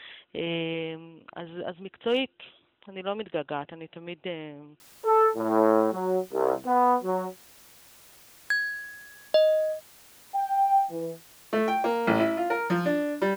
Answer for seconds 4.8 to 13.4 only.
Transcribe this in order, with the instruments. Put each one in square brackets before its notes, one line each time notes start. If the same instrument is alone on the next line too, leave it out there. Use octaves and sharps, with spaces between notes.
[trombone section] A4
A2
F#3
C2
B3
F#3
[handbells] G#6
D#5
[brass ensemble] G5
E3
[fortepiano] A3
G5
A#3
A1
E4
F4
A#4
F3
D4
G3